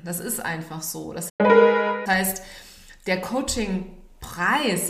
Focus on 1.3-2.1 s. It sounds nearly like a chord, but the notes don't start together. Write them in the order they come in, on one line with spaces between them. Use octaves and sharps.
G#3 B4 A#4